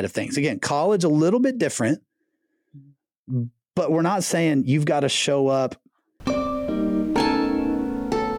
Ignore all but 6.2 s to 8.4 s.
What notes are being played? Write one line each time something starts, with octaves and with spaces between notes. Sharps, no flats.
C4 D5 D6
G3 A#3 D#4
A3 B3 C#4 A4 A#4 G#5 A5
A4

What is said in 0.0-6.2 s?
of things. Again, college, a little bit different, but we're not saying you've got to show up